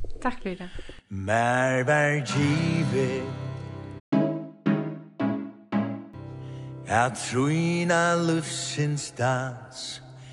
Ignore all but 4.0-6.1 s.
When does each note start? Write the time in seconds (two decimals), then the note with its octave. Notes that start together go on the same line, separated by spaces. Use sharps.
4.12 D#3 G#3 C#4 E4
4.66 D#3 G#3 C#4 E4
5.20 A#2 G#3 C#4 E4
5.72 A#2 G#3 C#4 E4